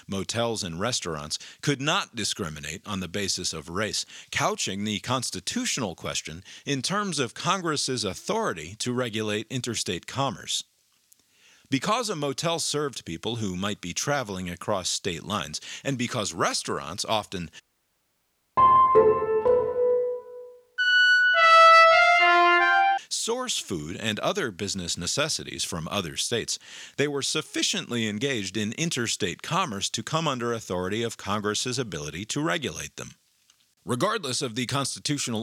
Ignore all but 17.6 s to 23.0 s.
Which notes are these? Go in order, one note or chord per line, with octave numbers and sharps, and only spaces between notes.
C6
A4
B4
F#6
E5
F5
F4
G5